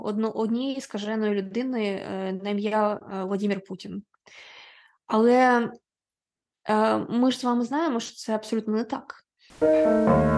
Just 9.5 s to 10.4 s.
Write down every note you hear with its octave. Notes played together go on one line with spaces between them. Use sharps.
D#4 A#4
A3
D#2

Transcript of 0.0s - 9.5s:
однієї скаженої людини е, на ім'я Владимир Путін. Але ми ж з вами знаємо, що це абсолютно не так.